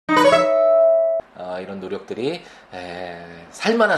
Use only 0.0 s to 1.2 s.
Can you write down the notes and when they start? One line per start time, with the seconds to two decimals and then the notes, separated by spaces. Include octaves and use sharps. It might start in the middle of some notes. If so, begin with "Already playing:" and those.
0.09 D#4
0.16 B4
0.24 C#5
0.32 E5